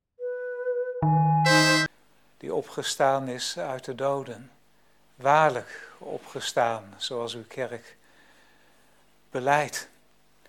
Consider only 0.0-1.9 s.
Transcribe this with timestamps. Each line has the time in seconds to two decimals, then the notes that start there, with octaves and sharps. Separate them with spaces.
0.20 B4
1.02 D#3 G#5
1.45 D#4 C5 E5